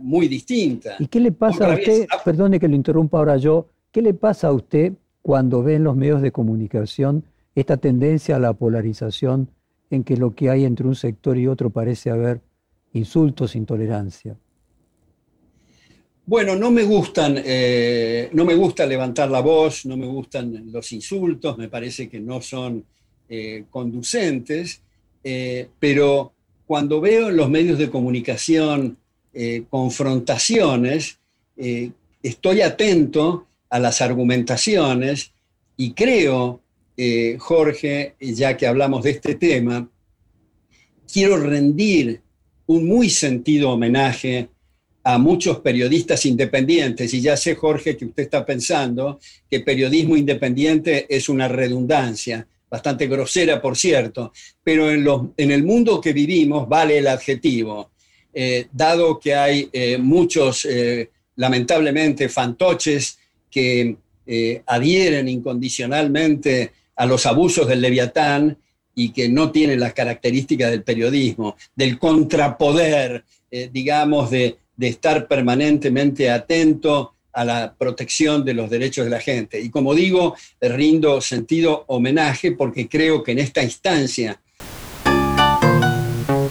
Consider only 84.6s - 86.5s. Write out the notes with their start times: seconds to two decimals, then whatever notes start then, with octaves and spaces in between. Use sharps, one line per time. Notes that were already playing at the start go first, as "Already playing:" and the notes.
85.06 C#2 C#4 F4 D5 G#5
85.37 D5 F#5 A5
85.62 A#2 D3 D#3 C5
85.82 F#5
86.29 C#3